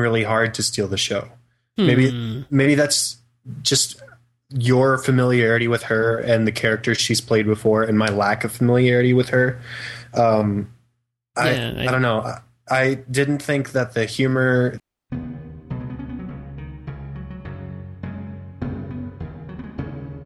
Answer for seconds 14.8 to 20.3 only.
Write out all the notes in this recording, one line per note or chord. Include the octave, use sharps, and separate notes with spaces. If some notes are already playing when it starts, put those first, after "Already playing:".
D#2 C#3 B3
C#2 B2 F#3
G#3
B3
C#4
B3
F#3
C#2 C#3
D#3
C#2 C#3
F#3
F#3
F#2 C#3 F#3
F#2 C#3 G#3
F#2 C#3 B3
B3
D#2 C#3
F#3
B3
G#3
D#2 C#3 C#4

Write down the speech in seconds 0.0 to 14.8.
really hard to steal the show. Hmm. Maybe maybe that's just your familiarity with her and the characters she's played before, and my lack of familiarity with her. Um, I, Yeah, I- I, don't know. I, I didn't think that the humor